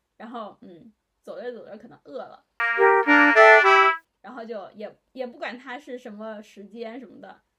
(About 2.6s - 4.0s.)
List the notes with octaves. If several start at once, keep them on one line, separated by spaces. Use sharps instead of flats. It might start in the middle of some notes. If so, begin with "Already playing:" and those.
Already playing: A#3
G4 A#4
A#3 D4
D4 A4 E5 G5
E4 G4